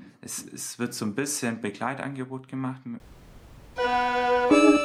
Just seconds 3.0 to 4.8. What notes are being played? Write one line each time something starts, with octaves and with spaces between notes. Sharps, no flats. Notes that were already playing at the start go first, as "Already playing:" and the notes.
B3 B4 F#5
D4 D#4 G#4 D5 E6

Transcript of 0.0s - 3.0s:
es, es wird so ein bisschen Begleitangebot gemacht